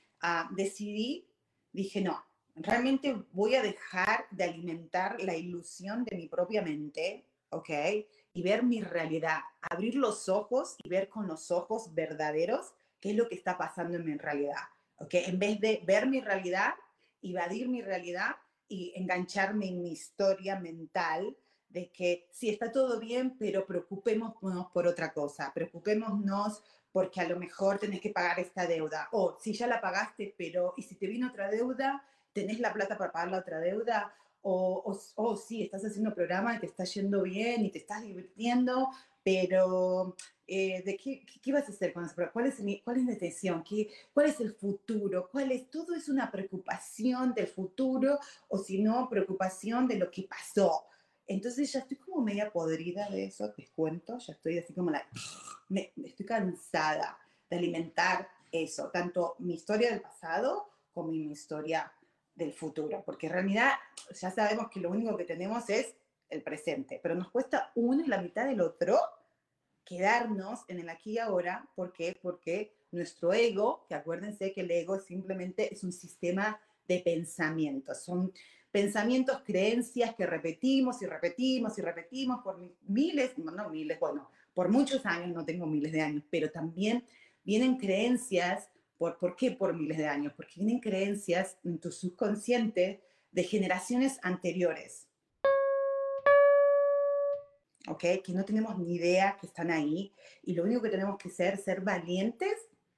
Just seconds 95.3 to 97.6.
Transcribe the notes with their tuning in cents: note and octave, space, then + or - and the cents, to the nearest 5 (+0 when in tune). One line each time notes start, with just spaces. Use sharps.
C#5 -20
C#5 +45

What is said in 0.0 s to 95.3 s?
ah, decidí, dije, no, realmente voy a dejar de alimentar la ilusión de mi propia mente, ¿ok? Y ver mi realidad, abrir los ojos y ver con los ojos verdaderos qué es lo que está pasando en mi realidad, ¿ok? En vez de ver mi realidad, evadir mi realidad y engancharme en mi historia mental de que sí, está todo bien, pero preocupémonos por otra cosa, preocupémonos porque a lo mejor tenés que pagar esta deuda, o si ya la pagaste, pero ¿y si te vino otra deuda? ¿Tenés la plata para pagar la otra deuda? O, o, oh, sí, estás haciendo programa y te está yendo bien y te estás divirtiendo, pero eh, ¿de qué, qué, vas a hacer con eso? ¿Cuál es, mi, cuál es la intención? ¿Qué, ¿Cuál es el futuro? ¿Cuál es? Todo es una preocupación del futuro o si no, preocupación de lo que pasó. Entonces ya estoy como media podrida de eso, te cuento, ya estoy así como la... Me, estoy cansada de alimentar eso, tanto mi historia del pasado como mi historia del futuro, porque en realidad ya sabemos que lo único que tenemos es el presente, pero nos cuesta uno y la mitad del otro quedarnos en el aquí y ahora, ¿por qué? Porque nuestro ego, que acuérdense que el ego simplemente es un sistema de pensamientos, son pensamientos, creencias que repetimos y repetimos y repetimos por miles, no miles, bueno, por muchos años, no tengo miles de años, pero también vienen creencias, ¿por, ¿por qué por miles de años? Porque vienen creencias en tu subconsciente de generaciones anteriores,